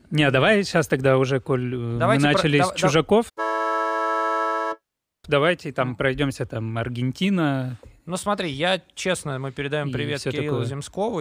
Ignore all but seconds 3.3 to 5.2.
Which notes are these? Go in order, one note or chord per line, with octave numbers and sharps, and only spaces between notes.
E4 A4 C#5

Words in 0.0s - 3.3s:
Не, давай сейчас тогда уже, коль э, Давайте мы про- начали да- с да- чужаков,